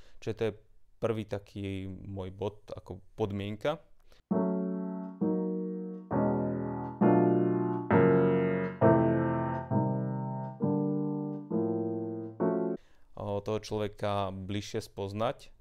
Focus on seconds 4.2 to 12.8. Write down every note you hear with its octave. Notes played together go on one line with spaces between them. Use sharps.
F#3 A3 C#4
F#3 A#3 D#4
E2 B2 G#3 C#4
B2 F#3 A3 D4 F4
F#2 C#3 F3 A#3
F2 C3 E3 A3
C3 D#3 G3
D3 G3 A#3
A2 F3 A#3
F3 A3 C#4 F#4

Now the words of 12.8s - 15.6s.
toho človeka bližšie spoznať.